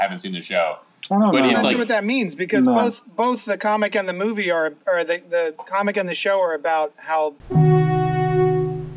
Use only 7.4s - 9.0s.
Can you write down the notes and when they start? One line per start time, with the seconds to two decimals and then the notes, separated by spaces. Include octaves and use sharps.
7.52 C3 D#3 F#4